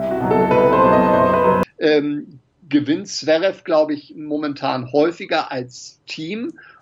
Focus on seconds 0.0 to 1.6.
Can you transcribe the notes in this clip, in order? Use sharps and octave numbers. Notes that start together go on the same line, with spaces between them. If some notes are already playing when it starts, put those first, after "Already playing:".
Already playing: C2 E4
F#4
B2 F#3
A4
C2 B4
C5
B2 F#3
D#5
F#2 C5
B4
F#3 B3